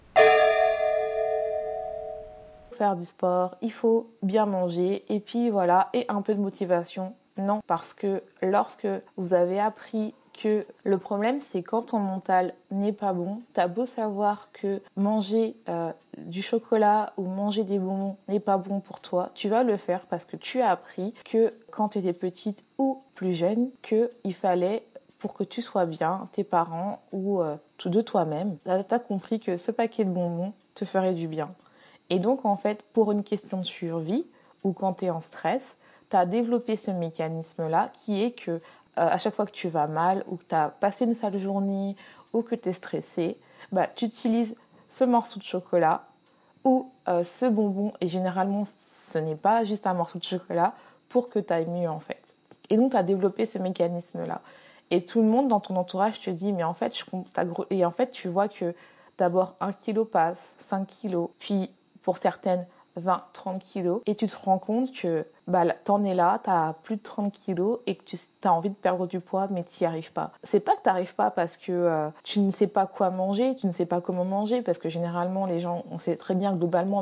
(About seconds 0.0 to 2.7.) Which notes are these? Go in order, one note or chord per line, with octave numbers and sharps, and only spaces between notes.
A4 D#5 E5 F#5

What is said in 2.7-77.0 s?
faire du sport, il faut bien manger et puis voilà, et un peu de motivation. Non, parce que lorsque vous avez appris que le problème c'est quand ton mental n'est pas bon, t'as beau savoir que manger euh, du chocolat ou manger des bonbons n'est pas bon pour toi, tu vas le faire parce que tu as appris que quand tu étais petite ou plus jeune, que il fallait pour que tu sois bien, tes parents ou euh, de toi-même, tu as compris que ce paquet de bonbons te ferait du bien. Et donc en fait, pour une question de survie ou quand tu es en stress, tu as développé ce mécanisme-là qui est que euh, à chaque fois que tu vas mal ou que tu as passé une sale journée ou que tu es stressé, bah, tu utilises ce morceau de chocolat ou euh, ce bonbon et généralement ce n'est pas juste un morceau de chocolat pour que tu ailles mieux en fait. Et donc tu as développé ce mécanisme-là. Et tout le monde dans ton entourage te dit, mais en fait, je, et en fait, tu vois que d'abord un kilo passe, 5 kilos, puis pour certaines 20, 30 kilos, et tu te rends compte que bah, t'en es là, t'as plus de 30 kilos et que tu as envie de perdre du poids, mais t'y arrives pas. C'est pas que t'arrives pas parce que euh, tu ne sais pas quoi manger, tu ne sais pas comment manger, parce que généralement les gens, on sait très bien globalement,